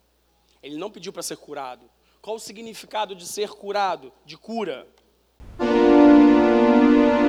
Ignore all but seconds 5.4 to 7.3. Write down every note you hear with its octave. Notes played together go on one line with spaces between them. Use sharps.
A#3 B3 D4 F4